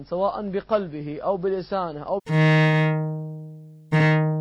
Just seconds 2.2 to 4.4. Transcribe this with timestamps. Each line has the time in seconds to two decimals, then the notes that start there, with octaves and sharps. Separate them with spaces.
2.30 D#3
3.93 D#3